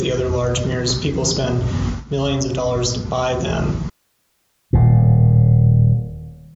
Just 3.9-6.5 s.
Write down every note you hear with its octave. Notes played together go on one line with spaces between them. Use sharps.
D#1 A2